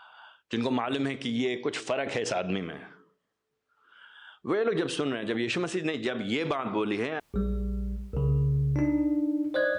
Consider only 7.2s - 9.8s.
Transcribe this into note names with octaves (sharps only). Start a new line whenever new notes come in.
A#1 G3
C2 C#3
D4 D#4
C5 D5 D#5 F#6 G#6